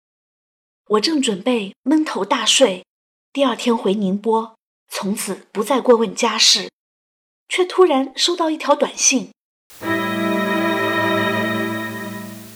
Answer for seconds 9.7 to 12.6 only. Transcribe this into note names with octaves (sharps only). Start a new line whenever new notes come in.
A2 G3 E4 D#5 A#6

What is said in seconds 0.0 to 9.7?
我正准备闷头大睡，第二天回宁波。从此不再过问家事，却突然收到一条短信，